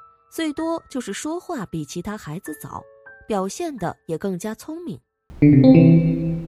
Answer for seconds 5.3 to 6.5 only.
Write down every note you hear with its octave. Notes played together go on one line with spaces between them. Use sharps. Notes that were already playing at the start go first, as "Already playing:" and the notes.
D3
C3
C4
E3